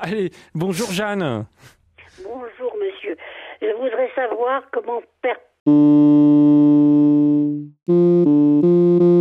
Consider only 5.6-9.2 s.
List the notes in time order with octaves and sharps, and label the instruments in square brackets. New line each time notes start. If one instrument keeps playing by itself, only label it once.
[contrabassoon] D3
F3
D3
F3
F3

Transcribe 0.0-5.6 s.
Allez, bonjour Jeanne. Bonjour monsieur. Je voudrais savoir comment faire